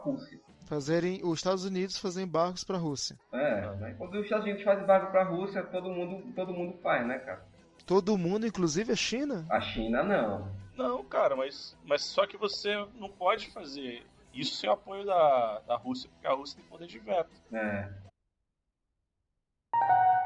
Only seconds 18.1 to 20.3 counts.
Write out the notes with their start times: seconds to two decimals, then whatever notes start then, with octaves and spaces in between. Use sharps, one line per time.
19.73 A#5
19.81 G5
19.89 F#5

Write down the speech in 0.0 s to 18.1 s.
Rússia. Fazerem os Estados Unidos fazer embargos pra Rússia. É, né? quando os Estados Unidos fazem embargo para a Rússia, todo mundo, todo mundo faz, né, cara? Todo mundo, inclusive a China? A China não. Não, cara, mas, mas só que você não pode fazer isso sem o apoio da, da Rússia, porque a Rússia tem poder de veto. É.